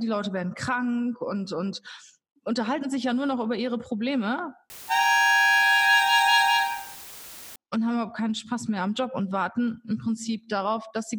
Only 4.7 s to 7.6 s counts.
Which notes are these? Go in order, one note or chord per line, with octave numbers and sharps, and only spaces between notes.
G5 G#5 A#5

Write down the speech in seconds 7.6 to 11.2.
und haben überhaupt keinen Spaß mehr am Job und warten im Prinzip darauf, dass sie